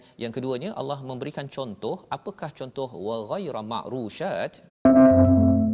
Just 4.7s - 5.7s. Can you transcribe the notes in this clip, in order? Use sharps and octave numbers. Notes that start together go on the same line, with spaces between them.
C4 E5
F#2
A3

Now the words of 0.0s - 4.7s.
yang keduanya Allah memberikan contoh apakah contoh wa ghaira ma'rusyat